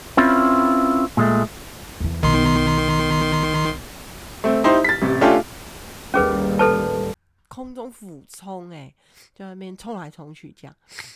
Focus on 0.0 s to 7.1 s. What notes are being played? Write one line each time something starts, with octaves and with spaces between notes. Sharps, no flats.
C4 C#4 E4 F4 B4
A#2 G#3 A3
E2 E3
B1 D#3 B3 C6
A3 C4
D#4 E4 G4 C5
A6 B6
A1 C3
A3 C#4 D4 F4 G4 A4
A1 D#2 G3 C#4 G#4 B4
A4 B4 A5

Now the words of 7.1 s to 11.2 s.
空中俯冲哎，就在那边冲来冲去这样。